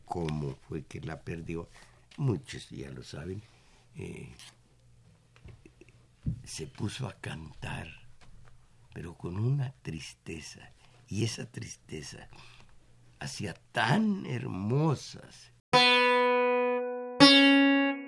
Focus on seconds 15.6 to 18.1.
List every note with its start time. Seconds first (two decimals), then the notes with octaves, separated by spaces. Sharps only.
15.73 B3
17.20 C#4